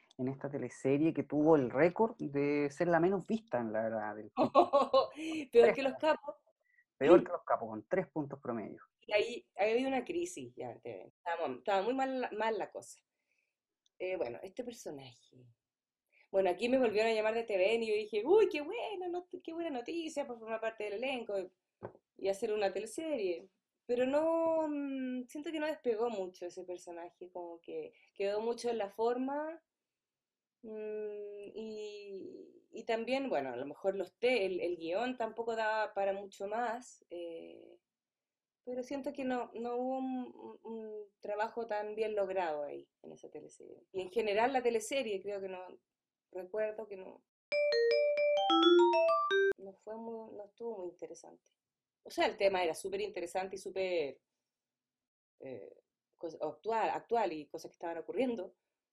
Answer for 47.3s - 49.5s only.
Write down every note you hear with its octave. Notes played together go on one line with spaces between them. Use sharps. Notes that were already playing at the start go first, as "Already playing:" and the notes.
D5
A#4
D5
D5
G5
E4
F4
A#5
E5
D6
G4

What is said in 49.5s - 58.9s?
no fue muy, no estuvo muy interesante. O sea, el tema era súper interesante y súper eh, actual, actual y cosas que estaban ocurriendo.